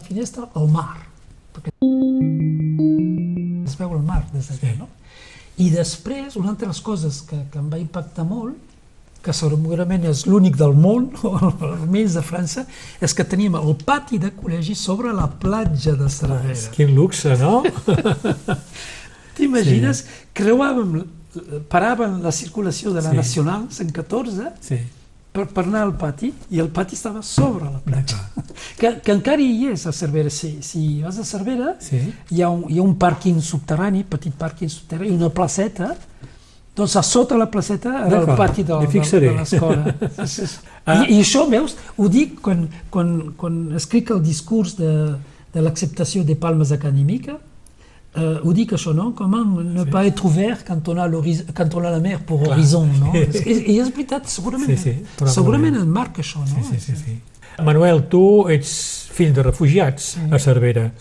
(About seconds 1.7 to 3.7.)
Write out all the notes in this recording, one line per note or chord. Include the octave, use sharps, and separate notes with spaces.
C4
C4
D#3
D#3
D#3
D#4
F3
F3
F3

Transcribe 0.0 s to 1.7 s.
finestra el mar, perquè